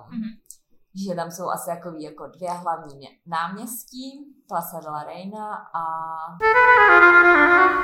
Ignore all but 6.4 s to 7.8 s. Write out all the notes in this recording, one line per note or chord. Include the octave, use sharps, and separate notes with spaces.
A4
B4
B4
G#4
F4
F4
F4
F4
D4
F4
F#4